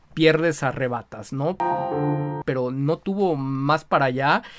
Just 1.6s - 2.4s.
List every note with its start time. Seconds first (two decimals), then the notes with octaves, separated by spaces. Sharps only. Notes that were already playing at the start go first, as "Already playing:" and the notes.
Already playing: F3 G5 A#5
1.71 F3
1.91 D3
2.11 D3